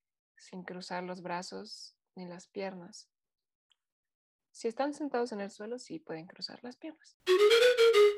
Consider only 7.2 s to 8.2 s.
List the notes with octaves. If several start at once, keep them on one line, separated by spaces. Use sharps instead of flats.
F#4
G#4
A#4
B4
A#4
G#4